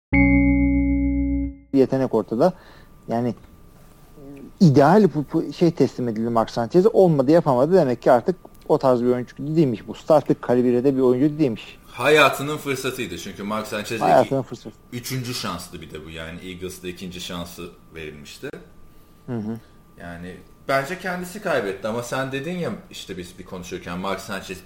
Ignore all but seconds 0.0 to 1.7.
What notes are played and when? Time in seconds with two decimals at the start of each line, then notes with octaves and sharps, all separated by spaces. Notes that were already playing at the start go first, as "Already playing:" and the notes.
0.13 B1 C#4 C7 C#7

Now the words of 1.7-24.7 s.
Yetenek ortada. Yani ideal bu, şey teslim edildi Mark Sanchez'e olmadı yapamadı. Demek ki artık o tarz bir oyuncu değilmiş. Bu startlık kalibrede bir oyuncu değilmiş. Hayatının fırsatıydı çünkü Mark Sanchez'e Hayatının fırsatı. üçüncü şanslı bir de bu yani Eagles'da ikinci şansı verilmişti. Hı hı. Yani bence kendisi kaybetti ama sen dedin ya işte biz bir konuşurken Mark Sanchez